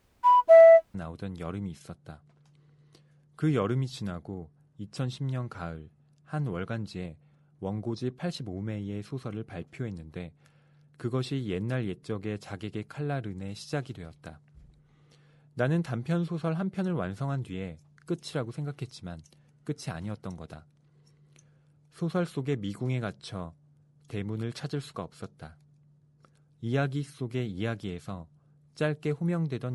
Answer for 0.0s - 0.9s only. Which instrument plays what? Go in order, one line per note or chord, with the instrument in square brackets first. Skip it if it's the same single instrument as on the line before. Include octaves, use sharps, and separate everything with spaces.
[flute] B5
E5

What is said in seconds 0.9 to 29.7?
나오던 여름이 있었다. 그 여름이 지나고 2010년 가을 한 월간지에 원고지 85매의 소설을 발표했는데 그것이 옛날 옛적의 자객의 칼라른의 시작이 되었다. 나는 단편 소설 한 편을 완성한 뒤에 끝이라고 생각했지만 끝이 아니었던 거다. 소설 속의 미궁에 갇혀 대문을 찾을 수가 없었다. 이야기 속의 이야기에서 짧게 호명되던